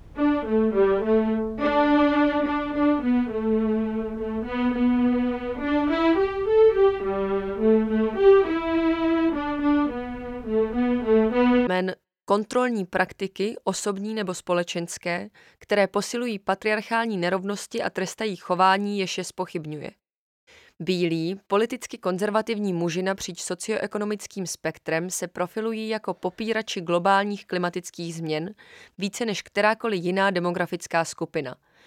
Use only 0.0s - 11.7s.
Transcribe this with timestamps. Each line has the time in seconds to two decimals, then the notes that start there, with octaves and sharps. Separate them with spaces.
0.17 D4
0.45 A3
0.74 G3
1.02 A3
1.61 D4
2.45 D4
2.74 D4
3.02 B3
3.31 A3
4.17 A3
4.46 B3
4.75 B3
5.60 D4
5.89 E4
6.17 G4
6.47 A4
6.75 G4
7.04 G3
7.60 A3
7.90 A3
8.18 G4
8.46 E4
9.33 D4
9.61 D4
9.90 B3
10.46 A3
10.75 B3
11.04 A3
11.32 B3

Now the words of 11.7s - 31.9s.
Mann kontrolní praktiky, osobní nebo společenské, které posilují patriarchální nerovnosti a trestají chování, jež je spochybňuje. Bílí, politicky konzervativní muži napříč socioekonomickým spektrem se profilují jako popírači globálních klimatických změn více než kterákoliv jiná demografická skupina,